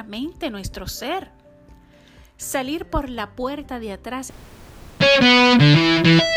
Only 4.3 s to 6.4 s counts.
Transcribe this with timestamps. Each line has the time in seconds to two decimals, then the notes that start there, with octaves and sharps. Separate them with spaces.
5.02 C#4
5.22 B3
5.60 D3
5.76 E3
6.05 E3
6.19 E5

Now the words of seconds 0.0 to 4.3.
mente, nuestro ser. Salir por la puerta de atrás